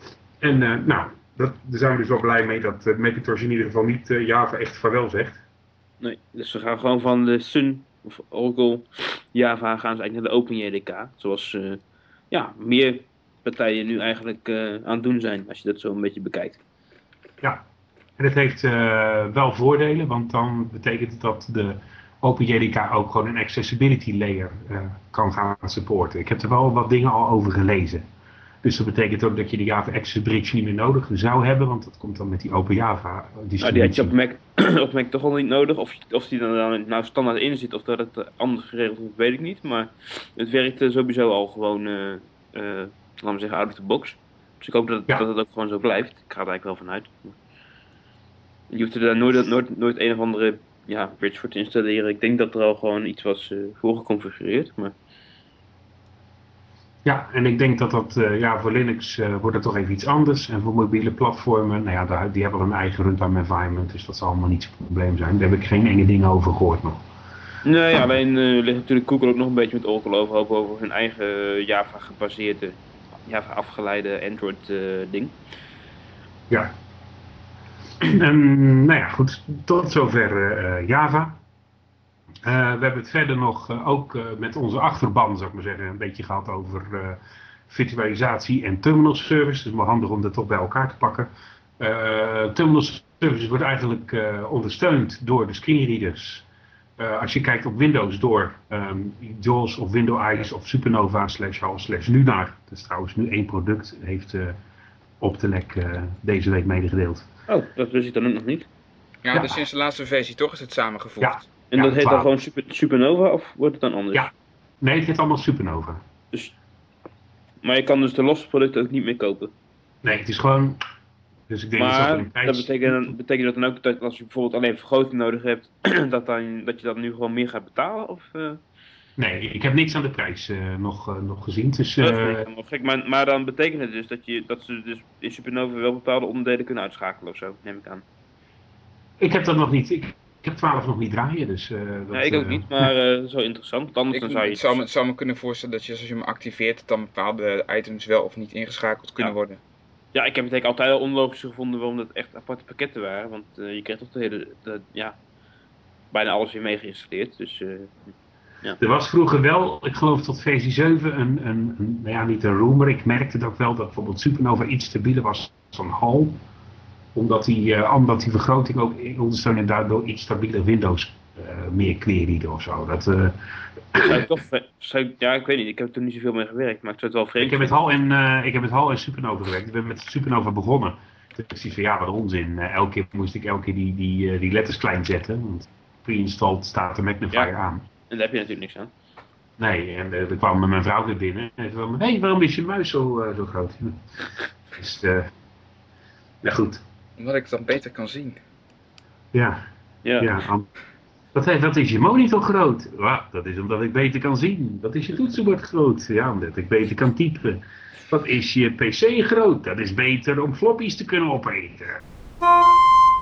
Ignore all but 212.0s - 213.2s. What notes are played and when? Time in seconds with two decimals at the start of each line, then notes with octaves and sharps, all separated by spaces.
212.42 F4
212.61 C6